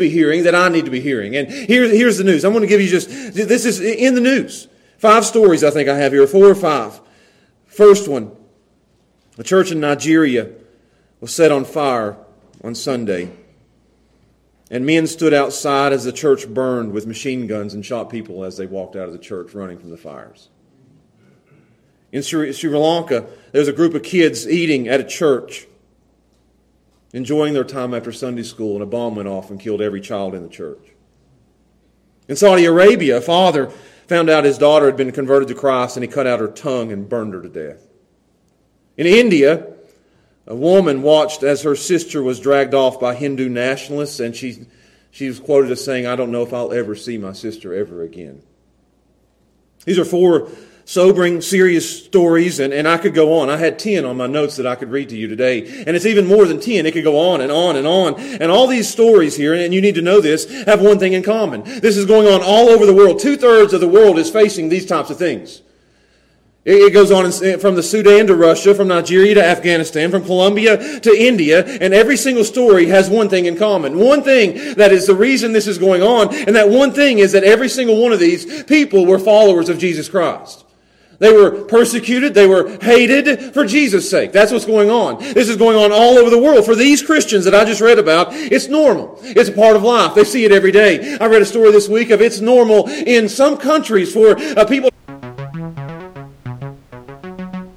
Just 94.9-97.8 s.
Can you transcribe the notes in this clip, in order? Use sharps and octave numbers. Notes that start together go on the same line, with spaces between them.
C#3
B2
C#3
E3
C#3
E3
F#3
C#3
B2
C#3
B2
C#3
F#3
F#3
F#3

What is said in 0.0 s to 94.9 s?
be hearing, that I need to be hearing. And here, here's the news. I'm going to give you just, this is in the news. Five stories I think I have here, four or five. First one, a church in Nigeria was set on fire on Sunday. And men stood outside as the church burned with machine guns and shot people as they walked out of the church running from the fires. In Sri, Sri Lanka, there was a group of kids eating at a church, enjoying their time after Sunday school, and a bomb went off and killed every child in the church. In Saudi Arabia, a father found out his daughter had been converted to Christ, and he cut out her tongue and burned her to death. In India, a woman watched as her sister was dragged off by Hindu nationalists, and she, she was quoted as saying, I don't know if I'll ever see my sister ever again. These are four sobering, serious stories, and, and I could go on. I had 10 on my notes that I could read to you today. And it's even more than 10. It could go on and on and on. And all these stories here, and you need to know this, have one thing in common. This is going on all over the world. Two thirds of the world is facing these types of things. It it goes on from the Sudan to Russia, from Nigeria to Afghanistan, from Colombia to India, and every single story has one thing in common. One thing that is the reason this is going on, and that one thing is that every single one of these people were followers of Jesus Christ. They were persecuted. They were hated for Jesus' sake. That's what's going on. This is going on all over the world. For these Christians that I just read about, it's normal. It's a part of life. They see it every day. I read a story this week of it's normal in some countries for uh, people